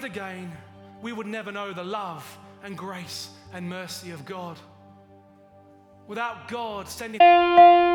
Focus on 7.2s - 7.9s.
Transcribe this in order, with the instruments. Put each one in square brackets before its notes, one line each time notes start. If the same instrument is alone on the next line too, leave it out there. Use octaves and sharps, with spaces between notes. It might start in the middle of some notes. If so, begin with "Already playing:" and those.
Already playing: [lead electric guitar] F4 [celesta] F5
[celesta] F5